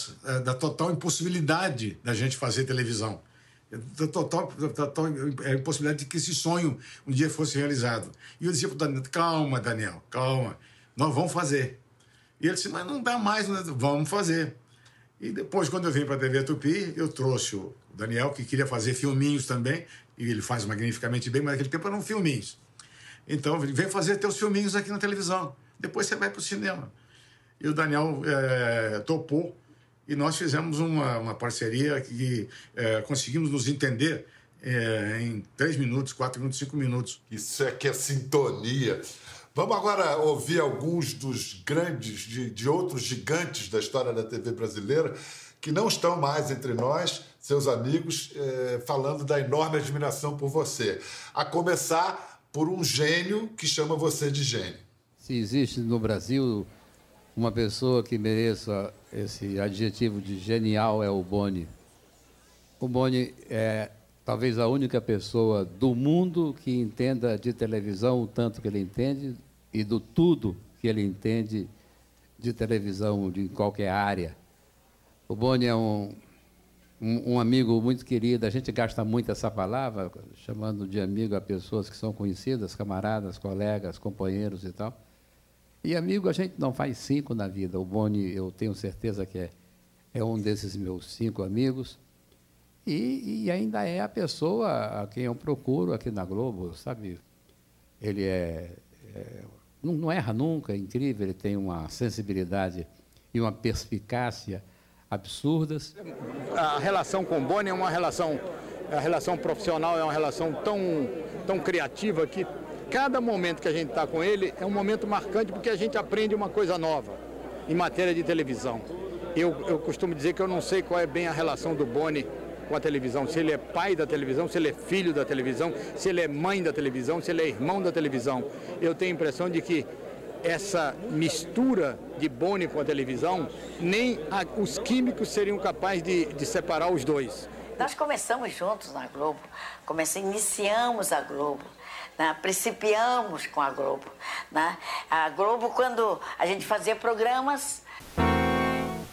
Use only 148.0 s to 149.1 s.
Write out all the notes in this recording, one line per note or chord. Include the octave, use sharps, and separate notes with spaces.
E2 B2 E3 A3 C4 F#4 A#4 C#6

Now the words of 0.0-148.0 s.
eh, da total impossibilidade da gente fazer televisão total, total é impossibilidade de que esse sonho um dia fosse realizado. E eu dizia para o Daniel, calma, Daniel, calma, nós vamos fazer. E ele disse, mas não dá mais, né? vamos fazer. E depois, quando eu vim para a TV Tupi, eu trouxe o Daniel, que queria fazer filminhos também, e ele faz magnificamente bem, mas naquele tempo eram filminhos. Então, vem fazer teus filminhos aqui na televisão. Depois você vai para o cinema. E o Daniel é, topou e nós fizemos uma, uma parceria que é, conseguimos nos entender é, em três minutos, quatro minutos, cinco minutos. Isso é que é sintonia. Vamos agora ouvir alguns dos grandes, de, de outros gigantes da história da TV brasileira que não estão mais entre nós, seus amigos, é, falando da enorme admiração por você. A começar por um gênio que chama você de gênio. Se existe no Brasil uma pessoa que mereça esse adjetivo de genial é o Boni. O Boni é talvez a única pessoa do mundo que entenda de televisão o tanto que ele entende e do tudo que ele entende de televisão de qualquer área. O Boni é um, um, um, amigo muito querido, a gente gasta muito essa palavra, chamando de amigo a pessoas que são conhecidas, camaradas, colegas, companheiros e tal. E amigo, a gente não faz cinco na vida. O Boni, eu tenho certeza que é, é um desses meus cinco amigos. E, e, ainda é a pessoa a quem eu procuro aqui na Globo, sabe? Ele é, é não, não, erra nunca, é incrível, ele tem uma sensibilidade e uma perspicácia absurdas. A relação com o Boni é uma relação, a relação profissional é uma relação tão, tão criativa que cada momento que a gente está com ele é um momento marcante porque a gente aprende uma coisa nova em matéria de televisão. Eu, eu costumo dizer que eu não sei qual é bem a relação do Boni com a televisão, se ele é pai da televisão, se ele é filho da televisão, se ele é mãe da televisão, se ele é irmão da televisão. Eu tenho a impressão de que essa mistura de Boni com a televisão, nem a, os químicos seriam capazes de, de separar os dois. Nós começamos juntos na Globo, comecei, iniciamos a Globo. Né? Principiamos com a Globo. Né? A Globo, quando a gente fazia programas,